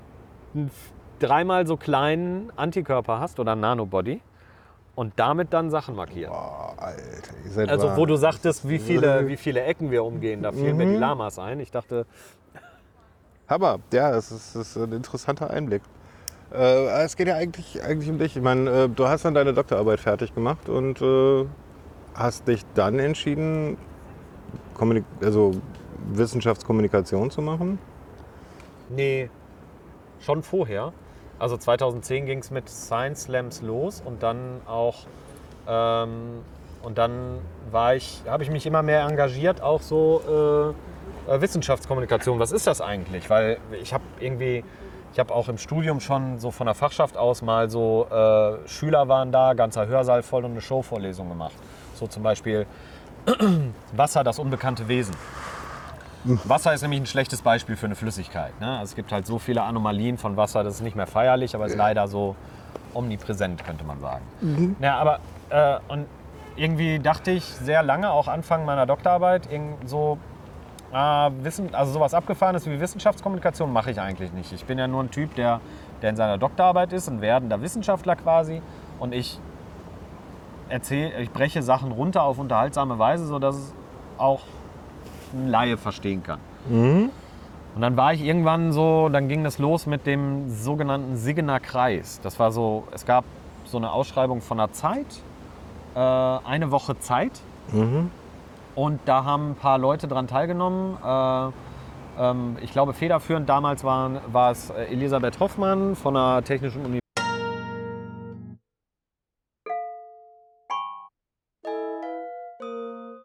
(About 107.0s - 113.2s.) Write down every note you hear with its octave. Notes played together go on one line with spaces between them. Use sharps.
F#2 A#2 G#3 A#4
A4 F5
G5 G#5 B5 C#6
E4 A4 D#5 G#5
B4 F5
A#3 A#4 C5 D#6